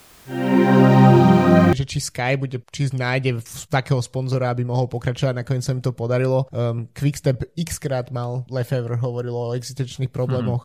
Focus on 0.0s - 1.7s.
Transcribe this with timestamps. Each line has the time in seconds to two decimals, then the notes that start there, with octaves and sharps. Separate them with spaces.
0.24 C3 G3 C4 F4 G5 A#5
0.66 D#5 G5
1.07 G2 F3 C4 F4 D#5 G5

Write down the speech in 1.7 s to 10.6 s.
že či Sky bude, či nájde takého sponzora, aby mohol pokračovať, nakoniec sa mi to podarilo. Um, Quickstep x krát mal Lefevre hovoril o existenčných problémoch.